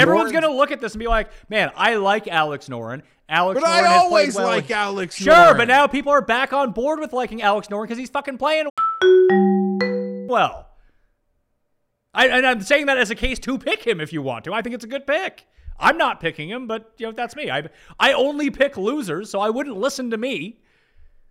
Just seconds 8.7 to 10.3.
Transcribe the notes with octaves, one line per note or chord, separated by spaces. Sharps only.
E6
F#4
G3
B4